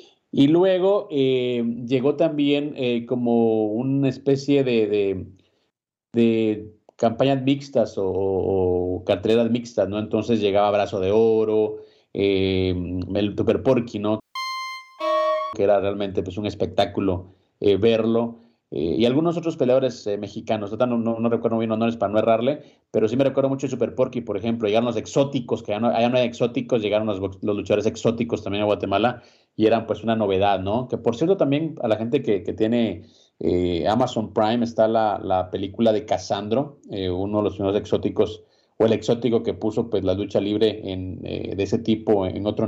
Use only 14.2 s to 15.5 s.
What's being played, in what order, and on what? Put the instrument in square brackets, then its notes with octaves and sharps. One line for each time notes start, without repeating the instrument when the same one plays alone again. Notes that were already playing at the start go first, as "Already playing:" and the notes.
[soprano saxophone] C6
[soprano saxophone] E4 [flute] D#5 [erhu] C#6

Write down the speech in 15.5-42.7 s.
Que era realmente pues, un espectáculo eh, verlo. Eh, y algunos otros peleadores mexicanos, no, no, recuerdo bien honores para no errarle, pero sí me recuerdo mucho el Super Porky, por ejemplo, llegaron los exóticos, que ya no, no hay exóticos, llegaron los, los, luchadores exóticos también a Guatemala y eran pues una novedad, ¿no? Que por cierto también a la gente que, que tiene Amazon Prime está la, la película de Casandro, uno de los primeros exóticos o el exótico que puso pues la lucha libre en, de ese tipo en otro